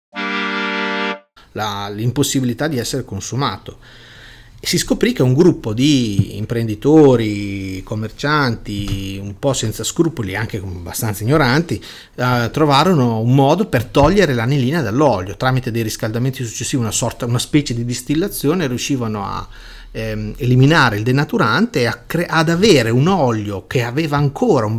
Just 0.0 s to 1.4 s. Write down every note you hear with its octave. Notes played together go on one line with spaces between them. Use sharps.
G3 A#3 D4 G4 A#4